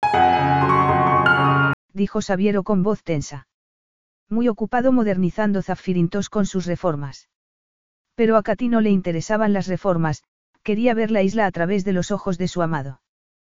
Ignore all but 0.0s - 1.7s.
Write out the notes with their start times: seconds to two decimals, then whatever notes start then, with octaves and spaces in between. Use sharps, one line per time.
0.03 G#5
0.14 F2 F#5
0.33 G#5
0.38 C#3
0.61 F#3 C6
0.69 C#6
0.88 F2 C6
1.07 C#6
1.13 F2
1.26 F6
1.38 C#3
1.44 D#6